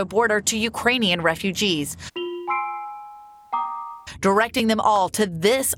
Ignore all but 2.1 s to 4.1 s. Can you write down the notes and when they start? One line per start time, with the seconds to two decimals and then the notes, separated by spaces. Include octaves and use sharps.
2.16 F4 F7 G7
2.48 G#5 B5 C6 E6 C7 D7
3.53 G5 A#5 D6 D#6